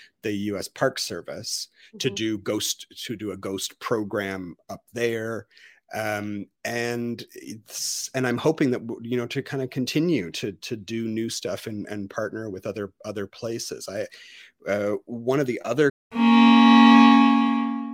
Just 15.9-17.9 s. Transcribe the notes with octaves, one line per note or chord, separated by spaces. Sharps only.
A#3 C#4